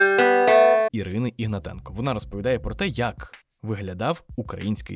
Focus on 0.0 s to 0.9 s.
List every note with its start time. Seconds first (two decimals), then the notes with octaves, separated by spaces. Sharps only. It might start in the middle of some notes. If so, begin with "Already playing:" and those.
Already playing: G3
0.18 B3
0.47 A3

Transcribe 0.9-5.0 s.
Ірини Ігнатенко. Вона розповідає про те, як виглядав український